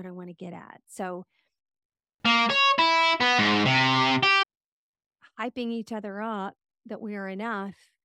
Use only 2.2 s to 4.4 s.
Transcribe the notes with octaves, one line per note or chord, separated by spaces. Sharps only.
A#3
C#5
E4
B3
G#2
C3
G4